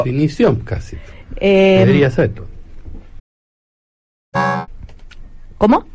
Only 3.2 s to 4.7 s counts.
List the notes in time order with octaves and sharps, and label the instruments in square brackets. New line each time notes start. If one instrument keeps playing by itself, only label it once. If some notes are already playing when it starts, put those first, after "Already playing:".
[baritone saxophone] E2 [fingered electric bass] C3 F#3 G3 [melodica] C#5